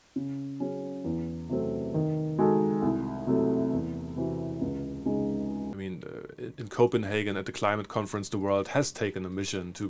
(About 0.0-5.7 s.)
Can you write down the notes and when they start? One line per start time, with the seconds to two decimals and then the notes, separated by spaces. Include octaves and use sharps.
0.16 C#3
0.60 F#3 C#4 G#4
1.04 E2
1.49 C3 F#3 A3 C4
1.94 D#3
2.39 G#3 D#4 F#4 A4
2.82 C2
3.27 C3 F#3 A3
3.72 E2
4.16 C3 E3 C4 F#4
4.61 C#2
5.05 C#3 G#3 D#4 G#4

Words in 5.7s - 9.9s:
mean uh, in Copenhagen at the climate conference, the world has taken a mission to